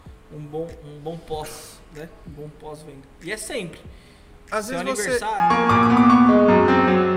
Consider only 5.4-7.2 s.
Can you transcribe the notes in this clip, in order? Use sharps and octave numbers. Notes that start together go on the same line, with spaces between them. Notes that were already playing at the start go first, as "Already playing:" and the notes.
Already playing: F3 G#5
A#3 C#6
A#2 D6
D6
B3
D6
B3 C#6
G#3
F#2
C4
F#3